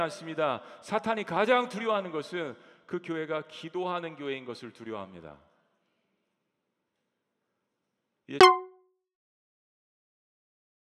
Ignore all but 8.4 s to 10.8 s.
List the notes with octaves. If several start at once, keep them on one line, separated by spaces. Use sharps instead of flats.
F#4 C6